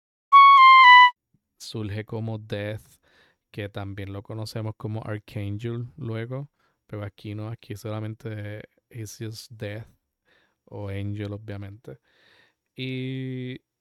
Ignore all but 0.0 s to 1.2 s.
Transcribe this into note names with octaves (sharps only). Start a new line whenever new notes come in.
C#6
C6
B5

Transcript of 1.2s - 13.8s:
surge como Death, que también lo conocemos como Archangel luego, pero aquí no, aquí solamente es just Death o Angel, obviamente. Y